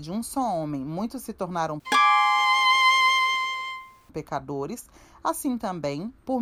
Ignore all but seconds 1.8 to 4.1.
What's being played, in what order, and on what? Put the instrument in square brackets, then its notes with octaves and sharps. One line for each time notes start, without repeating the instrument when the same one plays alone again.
[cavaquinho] G#5 D6 [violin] C6